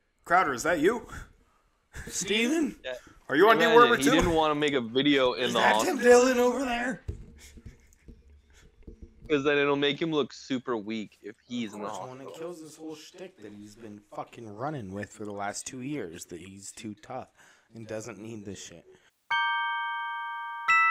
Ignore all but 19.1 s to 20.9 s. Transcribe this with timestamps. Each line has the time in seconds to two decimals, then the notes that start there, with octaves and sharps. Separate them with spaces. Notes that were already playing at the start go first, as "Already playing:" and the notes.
19.30 A#5 D6 G6 C#7 G7
20.68 E6 B6 E7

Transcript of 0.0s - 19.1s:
Crowder, is that you? Steven? Are you on Imagine, dewormer he too? didn't want to make a video in Is the that hospital Tim Dillon over there? Because then it'll make him look super weak if he's in the Of course, when it kills this whole shtick that he's been fucking running with for the last two years, that he's too tough and doesn't need this shit.